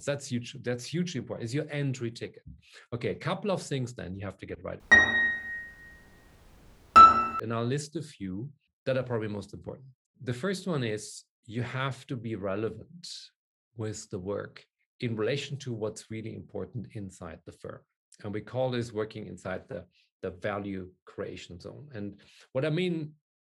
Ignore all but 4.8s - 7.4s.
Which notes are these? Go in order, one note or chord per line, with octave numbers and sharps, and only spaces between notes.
A#6
E6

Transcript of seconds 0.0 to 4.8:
That's huge. That's hugely important. It's your entry ticket. Okay, a couple of things then you have to get right.